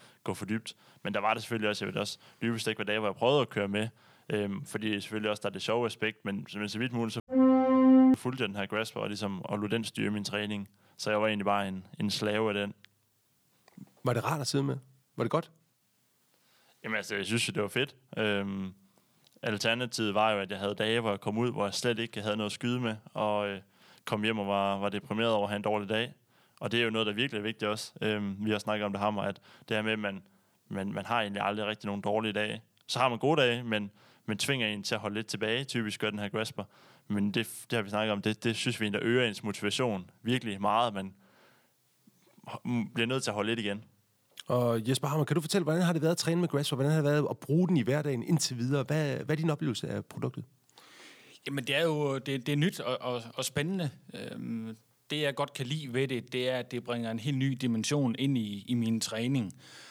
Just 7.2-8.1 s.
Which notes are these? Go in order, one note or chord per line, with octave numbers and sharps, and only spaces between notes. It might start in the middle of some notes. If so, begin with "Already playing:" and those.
C4